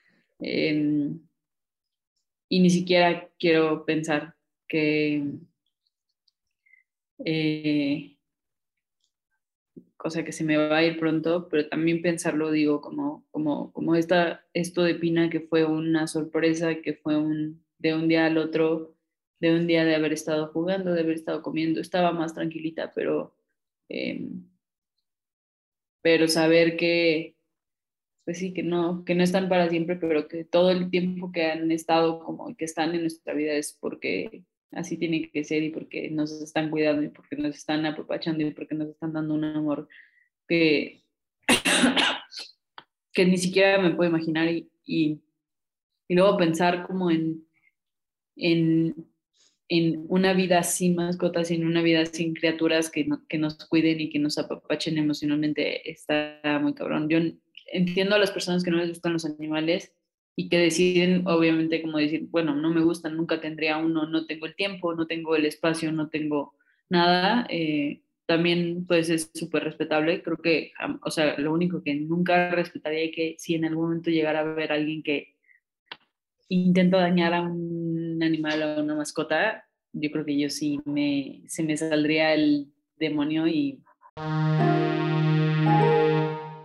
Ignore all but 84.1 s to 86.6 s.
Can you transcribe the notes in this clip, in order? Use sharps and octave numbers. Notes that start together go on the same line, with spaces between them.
D#3
D#4 F4 G4
F4 D#5 G#5
G#4 A#4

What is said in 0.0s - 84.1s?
Em, y ni siquiera quiero pensar que eh, cosa que se me va a ir pronto, pero también pensarlo, digo, como, como, como esta, esto de Pina, que fue una sorpresa, que fue un, de un día al otro, de un día de haber estado jugando, de haber estado comiendo, estaba más tranquilita, pero Em, pero saber que, pues sí, que no, que no están para siempre, pero que todo el tiempo que han estado como que están en nuestra vida es porque así tiene que ser y porque nos están cuidando y porque nos están apapachando y porque nos están dando un amor que, que ni siquiera me puedo imaginar y, y, luego pensar como en, en, en, una vida sin mascotas y en una vida sin criaturas que, que nos cuiden y que nos apapachen emocionalmente está muy cabrón. Yo entiendo a las personas que no les gustan los animales y que deciden, obviamente, como decir, bueno, no me gustan, nunca tendría uno, no tengo el tiempo, no tengo el espacio, no tengo nada, eh, también pues es súper respetable. Creo que, o sea, lo único que nunca respetaría es que si en algún momento llegara a ver a alguien que intenta dañar a un animal o una mascota, yo creo que yo sí me, se me saldría el demonio y